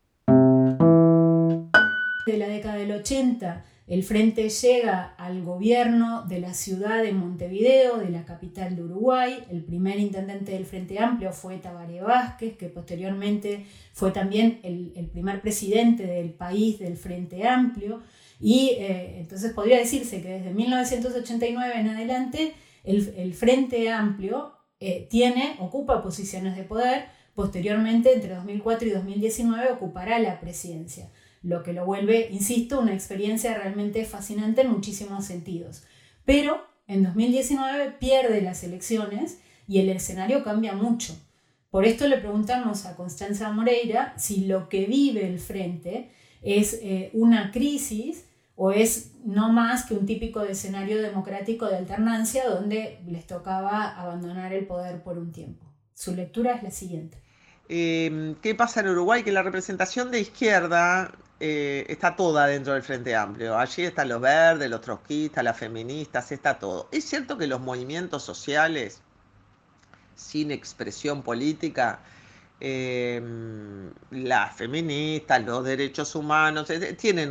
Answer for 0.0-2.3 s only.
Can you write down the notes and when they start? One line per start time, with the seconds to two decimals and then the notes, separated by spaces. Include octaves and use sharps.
0.28 C3
0.80 E3
1.74 F#6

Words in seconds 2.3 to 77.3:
de la década del 80 el frente llega al gobierno de la ciudad de Montevideo, de la capital de Uruguay. El primer intendente del Frente Amplio fue Tabaré Vázquez, que posteriormente fue también el, primer presidente del país del Frente Amplio. Y eh, entonces podría decirse que desde 1989 en adelante el, Frente Amplio eh, tiene, ocupa posiciones de poder. Posteriormente, entre 2004 y 2019, ocupará la presidencia lo que lo vuelve, insisto, una experiencia realmente fascinante en muchísimos sentidos. Pero en 2019 pierde las elecciones y el escenario cambia mucho. Por esto le preguntamos a Constanza Moreira si lo que vive el frente es eh, una crisis o es no más que un típico escenario democrático de alternancia donde les tocaba abandonar el poder por un tiempo. Su lectura es la siguiente. Em, ¿Qué pasa en Uruguay? Que la representación de izquierda eh, está toda dentro del Frente Amplio. Allí están los verdes, los trotskistas, las feministas, está todo. Es cierto que los movimientos sociales sin expresión política, em, las feministas, los derechos humanos, eh, tienen